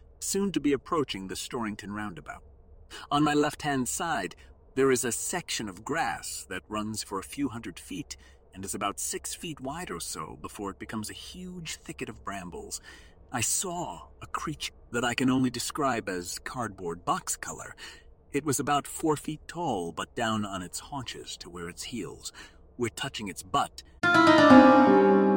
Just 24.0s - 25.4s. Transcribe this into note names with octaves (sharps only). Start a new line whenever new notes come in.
F4
E4
D#4
D4
C4 C#4
G3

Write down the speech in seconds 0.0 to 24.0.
soon to be approaching the Storrington roundabout. On my left hand side, there is a section of grass that runs for a few hundred feet and is about six feet wide or so before it becomes a huge thicket of brambles. I saw a creature that I can only describe as cardboard box color, it was about four feet tall, but down on its haunches to where its heels were touching its butt.